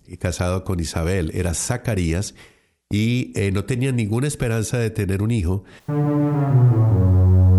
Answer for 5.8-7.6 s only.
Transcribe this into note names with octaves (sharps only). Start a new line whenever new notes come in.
D3
D3
D3
C#3
B2
A2
F#2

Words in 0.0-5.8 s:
casado con Isabel, era Zacarías, y eh, no tenía ninguna esperanza de tener un hijo.